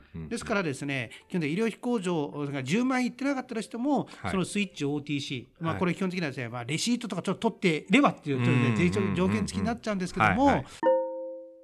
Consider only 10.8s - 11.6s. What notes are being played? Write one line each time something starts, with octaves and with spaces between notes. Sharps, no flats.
E4 C5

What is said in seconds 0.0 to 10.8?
ですからですね、基本的に医療費控除が10万円いってなかったとしても、そのスイッチ OTC、まあ、これ基本的にはですね、まあ、レシートとかちょっと取ってればっていう、税条件付きになっちゃうんですけども、